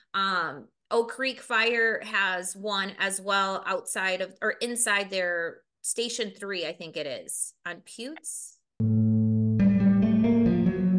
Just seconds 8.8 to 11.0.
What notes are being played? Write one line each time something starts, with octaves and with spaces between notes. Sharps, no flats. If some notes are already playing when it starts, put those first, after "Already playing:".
Already playing: A2 A3
G3
G3
A3
A#3
F3
F#3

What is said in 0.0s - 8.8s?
Um, Oak Creek Fire has one as well outside of or inside their station three, I think it is on Puetz.